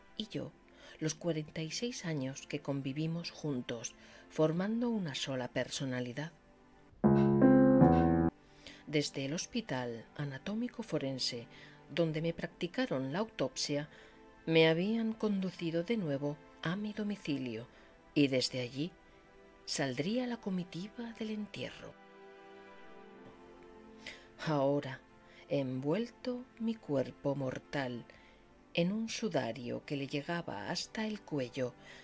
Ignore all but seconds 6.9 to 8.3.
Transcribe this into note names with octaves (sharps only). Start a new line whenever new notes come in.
C#2
C4
E2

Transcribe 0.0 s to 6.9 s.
y yo, los cuarenta y seis años que convivimos juntos, formando una sola personalidad.